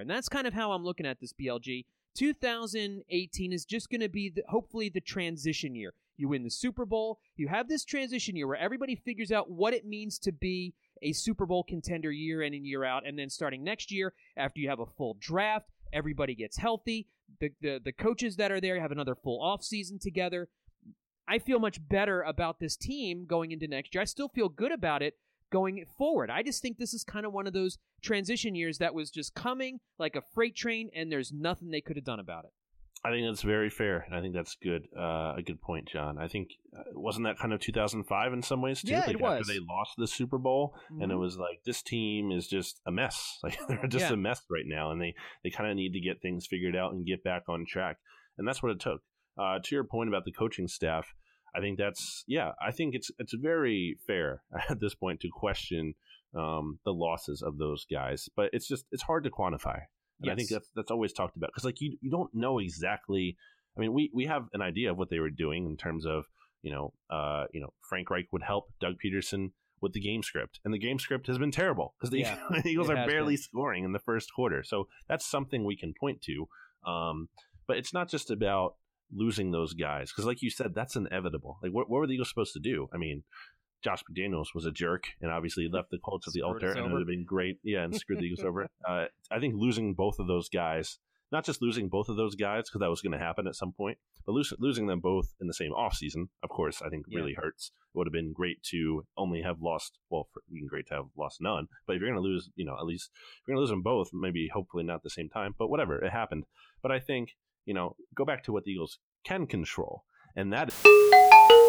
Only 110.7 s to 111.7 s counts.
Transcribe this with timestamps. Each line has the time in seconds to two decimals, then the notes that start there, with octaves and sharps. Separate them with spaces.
110.85 G#4
111.12 F#5
111.32 A5
111.50 A#4